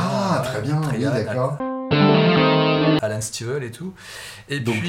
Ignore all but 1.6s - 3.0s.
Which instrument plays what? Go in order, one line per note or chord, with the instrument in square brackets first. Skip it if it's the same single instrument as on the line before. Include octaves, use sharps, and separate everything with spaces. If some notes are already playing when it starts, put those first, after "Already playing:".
Already playing: [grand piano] C4
[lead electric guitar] D3 [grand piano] A3
[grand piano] G3
A3
[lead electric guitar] D#3
F3
[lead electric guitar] D#3 [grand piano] C4
[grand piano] D#4
D4